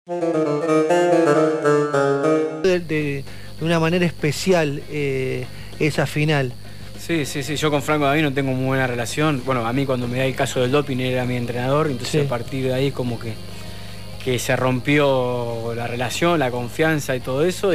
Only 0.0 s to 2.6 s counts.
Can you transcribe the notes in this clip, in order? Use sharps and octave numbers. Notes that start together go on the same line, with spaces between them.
F3
E3
D#3
D3
E3
D#3
F3
E3
D3
D#3
D3
C#3
D#3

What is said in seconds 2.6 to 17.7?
de, de- de una manera especial eh, esa final. Sí, sí, sí, yo con Franco David no tengo muy buena relación. Bueno, a mí cuando me da el caso del doping era mi entrenador, entonces Sí. a partir de ahí como que, que se rompió la relación, la confianza y todo eso.